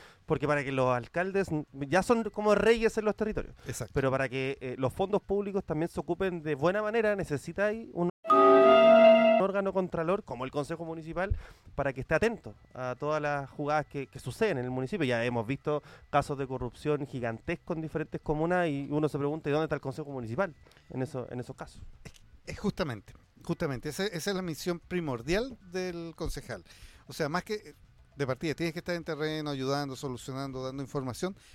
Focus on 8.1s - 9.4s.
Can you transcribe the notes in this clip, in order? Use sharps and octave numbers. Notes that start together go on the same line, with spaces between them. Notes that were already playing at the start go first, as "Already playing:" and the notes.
C#4 G4 E5 D#6
A#3 F5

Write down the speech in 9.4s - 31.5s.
órgano contralor como el Consejo Municipal para que esté atento a todas las jugadas que, que suceden en el municipio. Ya hemos visto casos de corrupción gigantescos en diferentes comunas y uno se pregunta ¿y dónde está el Consejo Municipal en, eso, en esos casos? Es justamente, justamente, esa, esa es la misión primordial del concejal. O sea, más que de partida, tienes que estar en terreno, ayudando, solucionando, dando información,